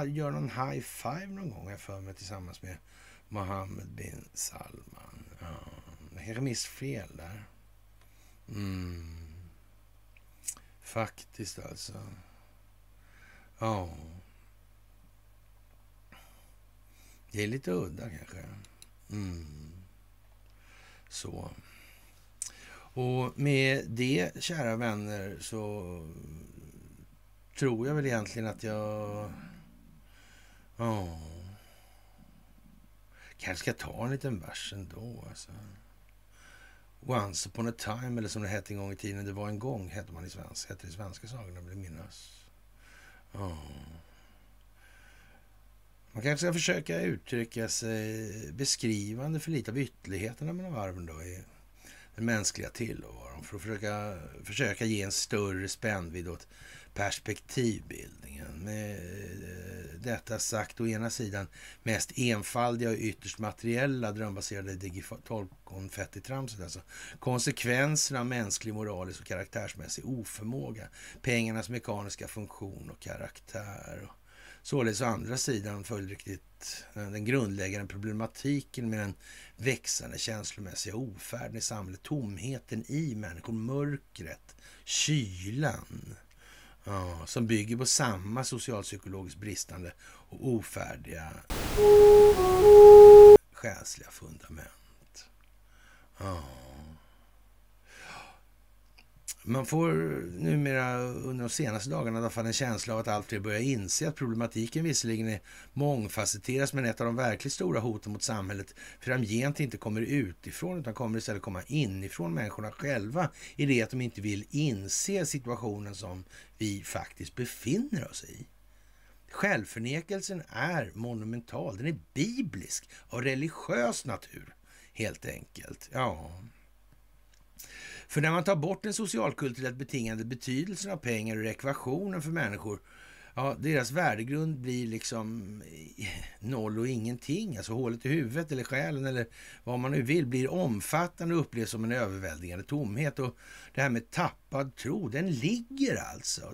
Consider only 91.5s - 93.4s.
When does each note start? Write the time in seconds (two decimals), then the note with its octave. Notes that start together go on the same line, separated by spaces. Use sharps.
91.78 G#4
92.34 F#4
92.63 G#4